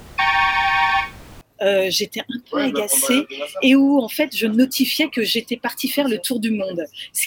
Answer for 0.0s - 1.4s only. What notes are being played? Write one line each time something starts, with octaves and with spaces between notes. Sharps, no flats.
G5 A#5 C#6 A6 C#7 D#7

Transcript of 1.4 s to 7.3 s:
euh, j'étais un peu bah, agacée et où en fait je notifiais que j'étais partie faire le tour du monde, ce